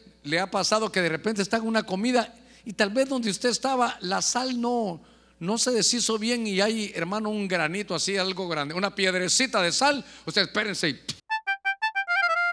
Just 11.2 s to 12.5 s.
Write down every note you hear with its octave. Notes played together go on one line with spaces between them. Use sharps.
A5
G5
G5
A5
G5
F5
G5
F5
E5
F5